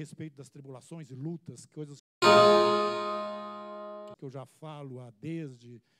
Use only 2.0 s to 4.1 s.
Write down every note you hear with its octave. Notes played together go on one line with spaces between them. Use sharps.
G#3 D#4 F4